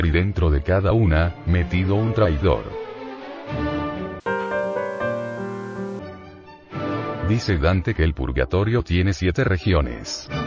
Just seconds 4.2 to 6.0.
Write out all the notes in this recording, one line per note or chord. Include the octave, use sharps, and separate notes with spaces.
G3 A#4 C5
C5 D5
G3
B4 C#5
A#2 C5 D5
G3
G3